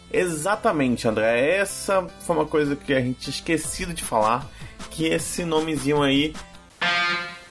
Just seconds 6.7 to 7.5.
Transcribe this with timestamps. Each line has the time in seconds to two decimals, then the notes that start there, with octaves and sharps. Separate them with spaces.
6.82 F3